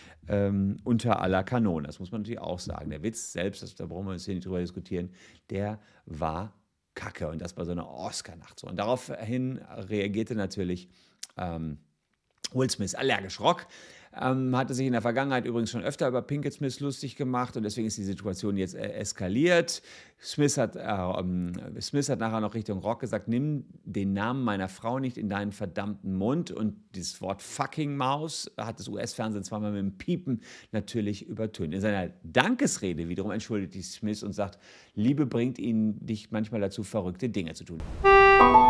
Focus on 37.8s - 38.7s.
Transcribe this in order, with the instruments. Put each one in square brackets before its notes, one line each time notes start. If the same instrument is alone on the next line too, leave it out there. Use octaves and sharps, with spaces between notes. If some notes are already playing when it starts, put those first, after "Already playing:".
[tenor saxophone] G4
[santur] B3 C#6
A5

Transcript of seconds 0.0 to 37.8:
ähm, unter aller Kanone. Das muss man natürlich auch sagen. Der Witz selbst, das, da brauchen wir uns hier nicht drüber diskutieren, der war kacke. Und das bei so einer Oscar-Nacht so. Und daraufhin reagierte natürlich ähm, Will Smith allergisch Rock. Ähm, hatte sich in der Vergangenheit übrigens schon öfter über Pinkett Smith lustig gemacht und deswegen ist die Situation jetzt äh, eskaliert. Smith hat, äh, ähm, Smith hat nachher noch Richtung Rock gesagt, nimm den Namen meiner Frau nicht in deinen verdammten Mund und dieses Wort fucking Maus hat das US-Fernsehen zweimal mit dem Piepen natürlich übertönt. In seiner Dankesrede wiederum entschuldigt sich Smith und sagt, Liebe bringt ihn dich manchmal dazu, verrückte Dinge zu tun.